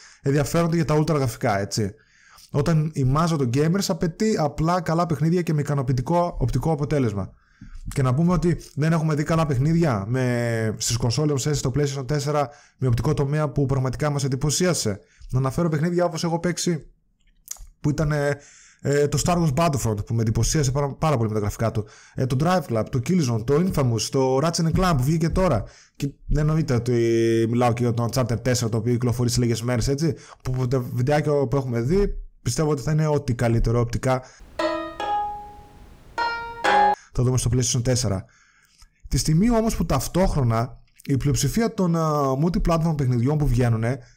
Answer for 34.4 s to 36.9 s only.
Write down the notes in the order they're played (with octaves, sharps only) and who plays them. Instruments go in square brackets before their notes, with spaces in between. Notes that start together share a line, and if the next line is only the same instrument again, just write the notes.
[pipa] E4 D#5
G#4
A#4
C#3 G3 G#4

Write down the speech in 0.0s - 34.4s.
ενδιαφέρονται για τα ultra γραφικά, έτσι. Όταν η μάζα των gamers απαιτεί απλά καλά παιχνίδια και με ικανοποιητικό οπτικό αποτέλεσμα. Και να πούμε ότι δεν έχουμε δει καλά παιχνίδια με, στις κονσόλες στο PlayStation 4 με οπτικό τομέα που πραγματικά μας εντυπωσίασε. Να αναφέρω παιχνίδια όπως έχω παίξει που ήταν ε, το Star Wars Battlefront που με εντυπωσίασε πάρα, πάρα πολύ με τα γραφικά του. Ε, το Drive Club, το Killzone, το Infamous, το Ratchet Clank που βγήκε τώρα. Και δεν εννοείται ότι μιλάω και για το Uncharted 4 το οποίο κυκλοφορεί σε λίγες μέρες έτσι. Που τα βιντεάκια που έχουμε δει πιστεύω ότι θα είναι ό,τι καλύτερο οπτικά